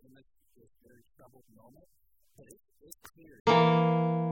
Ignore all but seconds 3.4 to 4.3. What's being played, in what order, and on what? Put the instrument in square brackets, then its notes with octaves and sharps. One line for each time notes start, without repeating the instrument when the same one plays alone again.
[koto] E3 A#3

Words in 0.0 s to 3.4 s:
in this, this very troubled moment, but it's, it's clear